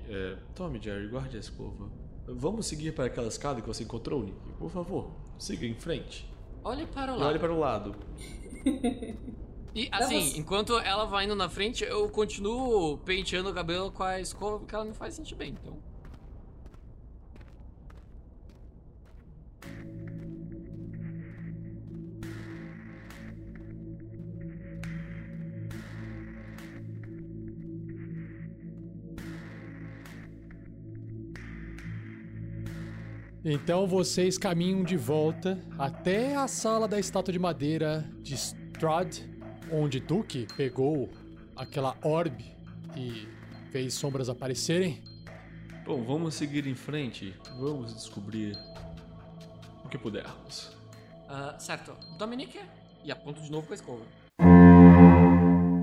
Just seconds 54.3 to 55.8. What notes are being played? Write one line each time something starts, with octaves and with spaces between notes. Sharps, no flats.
F2